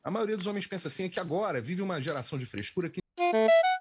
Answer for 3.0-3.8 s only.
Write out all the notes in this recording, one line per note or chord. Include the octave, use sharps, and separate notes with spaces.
F4
A3
E5
F#5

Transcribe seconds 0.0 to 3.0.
A maioria dos homens pensa assim, é que agora vive uma geração de frescura que.